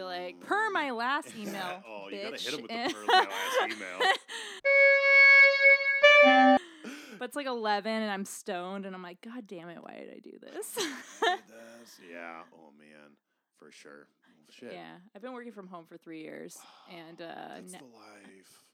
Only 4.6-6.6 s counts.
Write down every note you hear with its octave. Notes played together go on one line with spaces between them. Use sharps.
C#5
D5
C4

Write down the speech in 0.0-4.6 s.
like, oh, "Per my last email, oh, bitch." you gotta hit him with the per my last email.